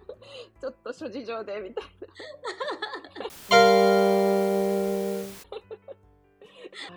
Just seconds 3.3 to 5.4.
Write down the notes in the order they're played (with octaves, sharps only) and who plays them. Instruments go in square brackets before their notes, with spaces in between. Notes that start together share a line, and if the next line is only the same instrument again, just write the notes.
[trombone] G3 [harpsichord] A#4 F5 C6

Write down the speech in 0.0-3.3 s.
ちょっと諸事情で、みたい